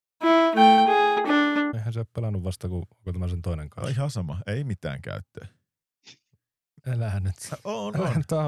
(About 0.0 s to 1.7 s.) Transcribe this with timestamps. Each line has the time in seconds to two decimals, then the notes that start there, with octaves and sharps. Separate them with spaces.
0.23 E4
0.55 A3 G5
0.87 G#4
1.27 D4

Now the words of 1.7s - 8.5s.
eihän se ole pelannut vasta, kun onko tämä sen toinen kanssa. No ihan sama. Ei mitään käyttöä. Älähän nyt. On, on. Tämä